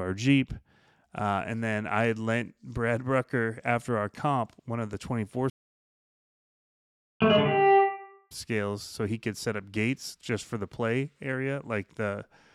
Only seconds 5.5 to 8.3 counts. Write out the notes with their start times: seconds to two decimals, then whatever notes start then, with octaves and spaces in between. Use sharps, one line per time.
7.22 A3
7.30 G#3
7.38 D3
7.46 G4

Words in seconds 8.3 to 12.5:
scales so he could set up gates just for the play area, like the